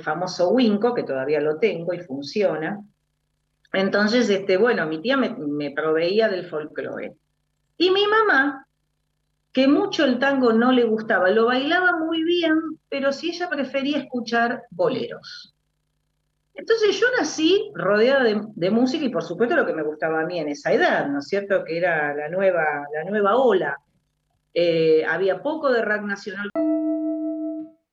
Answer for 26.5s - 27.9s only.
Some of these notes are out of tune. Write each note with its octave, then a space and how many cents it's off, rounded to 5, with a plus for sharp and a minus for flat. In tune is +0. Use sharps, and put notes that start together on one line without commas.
D#4 +0 E5 +0